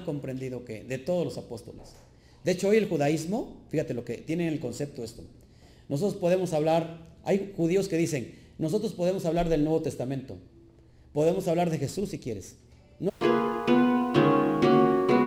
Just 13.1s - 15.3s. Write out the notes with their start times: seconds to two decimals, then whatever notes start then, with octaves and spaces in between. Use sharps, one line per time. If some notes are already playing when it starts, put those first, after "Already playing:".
13.21 A#3 F4 G#4 B4
13.67 B3 F4 B4
14.14 D#3 G#3 C#4 F4
14.62 A#3 C#4 F#4
15.09 G#3 B3 F#4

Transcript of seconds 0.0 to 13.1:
comprendido que de todos los apóstoles. De hecho, hoy el judaísmo, fíjate lo que tiene el concepto esto. Nosotros podemos hablar, hay judíos que dicen, nosotros podemos hablar del Nuevo Testamento. Podemos hablar de Jesús si quieres. No